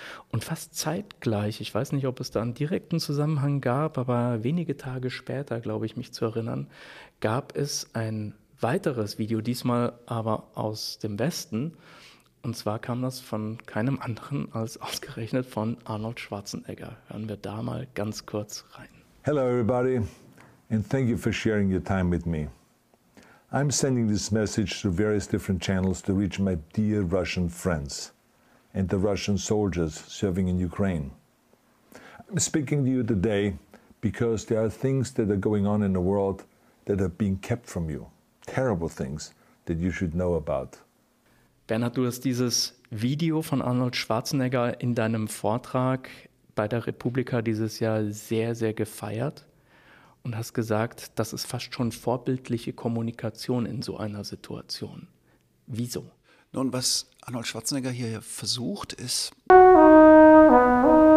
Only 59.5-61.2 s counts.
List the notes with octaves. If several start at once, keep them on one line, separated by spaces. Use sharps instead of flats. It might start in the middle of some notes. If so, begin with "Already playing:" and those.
Already playing: F#4
D#4
B3
D#4